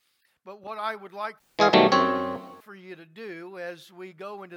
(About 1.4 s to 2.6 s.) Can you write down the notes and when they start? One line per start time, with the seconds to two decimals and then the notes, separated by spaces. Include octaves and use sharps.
1.59 E3 G#3 G#4 F5
1.73 B2 D#3 F#3 G3 A3
1.92 F#2 C4 C#5